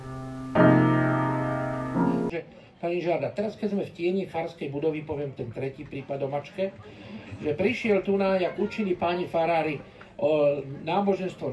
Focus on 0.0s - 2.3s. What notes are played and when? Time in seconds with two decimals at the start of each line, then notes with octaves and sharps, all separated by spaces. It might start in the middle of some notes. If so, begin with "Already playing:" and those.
Already playing: C3
0.55 C3 F3 A#3 D#4
1.94 C#3 F3 A#3